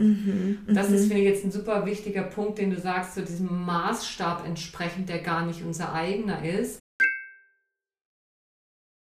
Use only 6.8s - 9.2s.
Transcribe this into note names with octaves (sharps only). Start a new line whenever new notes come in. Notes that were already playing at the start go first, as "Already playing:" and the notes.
G6 C7 C#7 E7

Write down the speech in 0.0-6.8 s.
Mhm. Und das mhm. ist, finde ich, jetzt ein super wichtiger Punkt, den du sagst, zu so diesem Maßstab entsprechend, der gar nicht unser eigener ist.